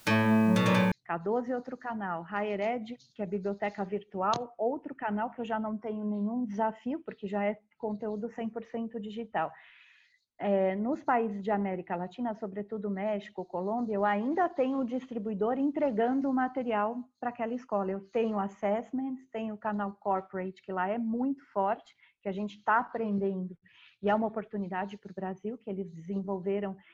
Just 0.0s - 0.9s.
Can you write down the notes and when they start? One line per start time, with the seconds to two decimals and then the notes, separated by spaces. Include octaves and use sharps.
0.07 A2 A3
0.26 A3
0.46 F#3
0.56 B2
0.64 A#2 F#3
0.74 A2